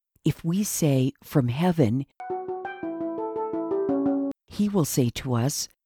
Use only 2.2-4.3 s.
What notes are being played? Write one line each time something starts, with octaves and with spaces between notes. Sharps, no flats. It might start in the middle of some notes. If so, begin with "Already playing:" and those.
Already playing: F#5
F#4
F#4
G5
E4
E4
A4
A4
E4
G4
C#4
C#4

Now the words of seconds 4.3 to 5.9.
he will say to us,